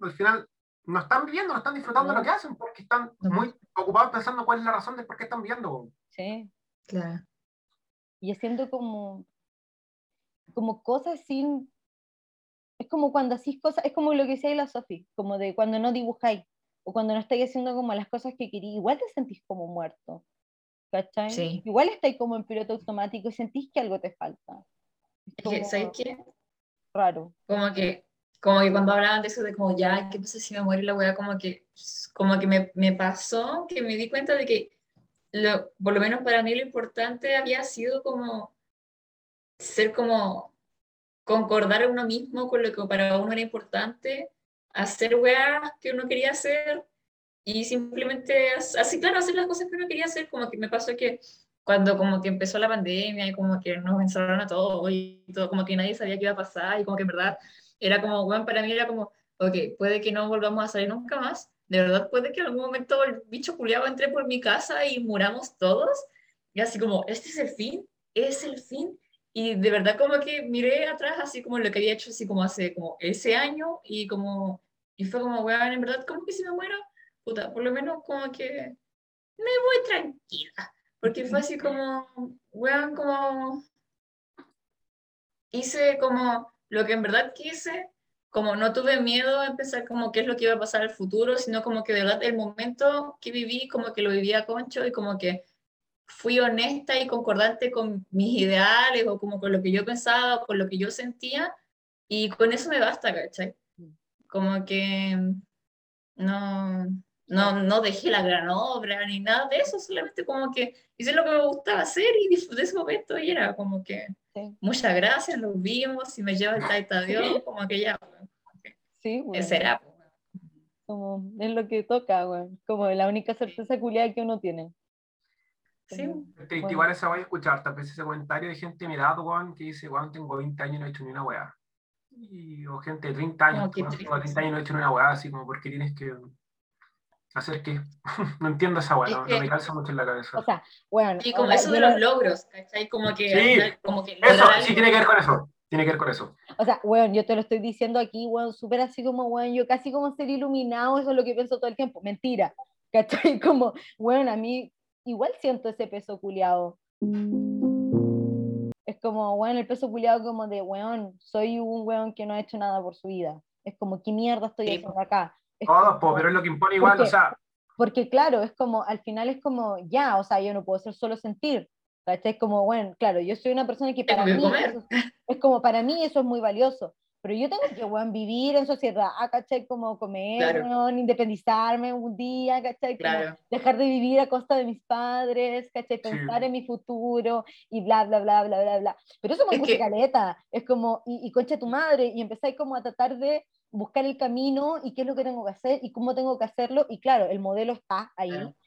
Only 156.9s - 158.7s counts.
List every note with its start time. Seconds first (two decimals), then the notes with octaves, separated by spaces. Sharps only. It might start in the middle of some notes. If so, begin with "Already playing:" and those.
157.01 G#3
157.32 C4
157.62 C4
157.92 A#2